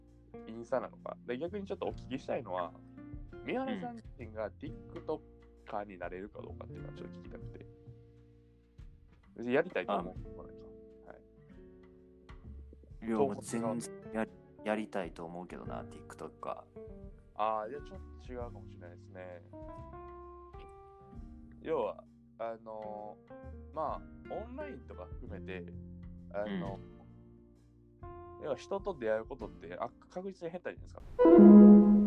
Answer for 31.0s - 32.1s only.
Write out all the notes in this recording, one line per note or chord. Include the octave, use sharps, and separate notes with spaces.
B4
E4
F4
G#3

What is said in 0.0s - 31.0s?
インスタなのか。で逆にちょっとお聞きしたいのは 三原さん自身が TikToker になれるかどうかっていうのはちょっと聞きたくて。別にやりたいと思う。い。いや、投稿もう全然や やりたいと思うけどな、TikTok か。ああ、じゃあちょっと違うかもしれないですね。要は、あのまあ、オンラインとか含めて、あの、要は人と出会うことってあ確実に減ったじゃないですか？